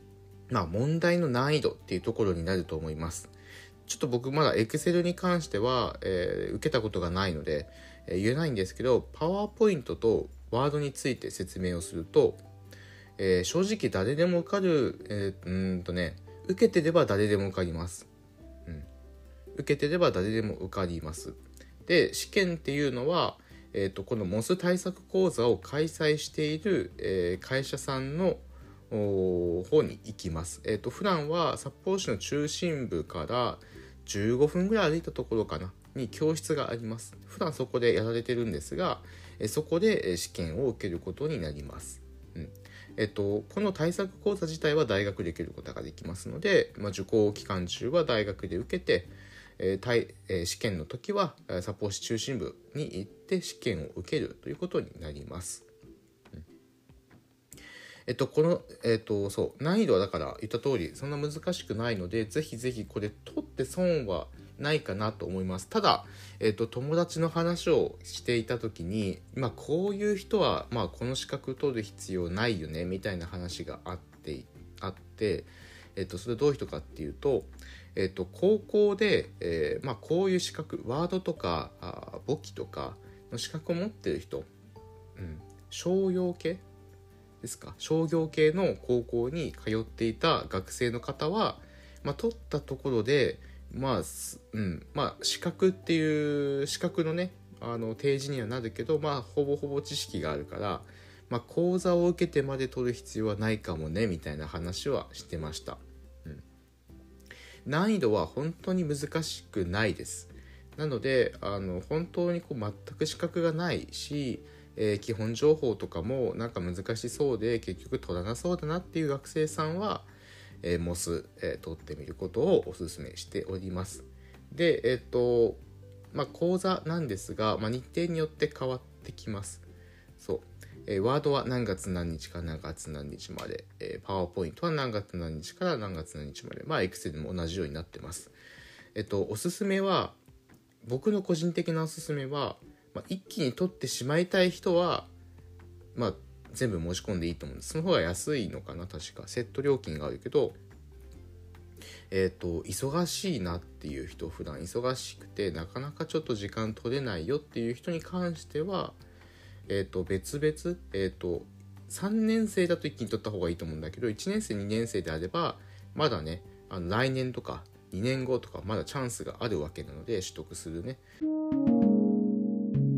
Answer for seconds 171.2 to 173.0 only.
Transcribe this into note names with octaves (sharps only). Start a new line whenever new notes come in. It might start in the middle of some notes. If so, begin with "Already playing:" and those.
D#4
C#4
A#3
G#3
C#3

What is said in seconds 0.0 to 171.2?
まあ問題の難易度っていうところになると思います。ちょっと僕まだ Excel に関しては、えー、受けたことがないので、えー、言えないんですけど、PowerPoint と Word について説明をすると、えー、正直誰でも受かる、えー、うんとね、受けてれば誰でも受かります。うん。受けてれば誰でも受かります。で、試験っていうのは、えっ、と、この MOS 対策講座を開催している、え会社さんの 方に行きます。えっ、と、普段は札幌市の中心部から 15分ぐらい歩いたところかな、に教室があります。普段そこでやられてるんですが、えそこで試験を受けることになります。うんえっと、この対策講座自体は大学で受けることができますので、まあ、受講期間中は大学で受けて、えーえー、試験の時は札幌市中心部に行って試験を受けるということになります。えっと、この、えっと、そう、難易度はだから言った通り、そんな難しくないので、ぜひぜひこれ取って損はないかなと思います。ただ、えっと、友達の話をしていた時に、まあ、こういう人は、まあ、この資格取る必要ないよね、みたいな話があって、あって、えっと、それどういう人かっていうと、えっと、高校で、えー、まあ、こういう資格、ワードとか、あ簿記とかの資格を持ってる人、うん、商用系ですか？商業系の高校に通っていた学生の方は、まあ、取ったところでまあ、うん、まあ資格っていう資格のねあの提示にはなるけどまあほぼほぼ知識があるから、まあ、講座を受けてまで取る必要はないかもねみたいな話はしてました、うん、難易度は本当に難しくないです。なのであの本当にこう全く資格がないしえー、基本情報とかもなんか難しそうで結局取らなそうだなっていう学生さんは、えー、MOS、えー、取ってみることをお勧めしております。で、えっ、と、まあ、講座なんですが、まあ、日程によって変わってきます。そう。えー、ワードは何月何日から何月何日まで、えー、パワーポイントは何月何日から何月何日まで、まあ、Excel も同じようになってます。えっと、おすすめは、僕の個人的なおすすめは、まあ、一気に取ってしまいたい人は、まあ、全部申し込んでいいと思うんです。その方が安いのかな、確か。セット料金があるけど、えっ、ー、と、忙しいなっていう人、普段忙しくて、なかなかちょっと時間取れないよっていう人に関しては、えっ、ー、と、別々、えっ、ー、と、3年生だと一気に取った方がいいと思うんだけど、1年生、2年生であれば、まだね、あの来年とか2年後とかまだチャンスがあるわけなので、取得するね。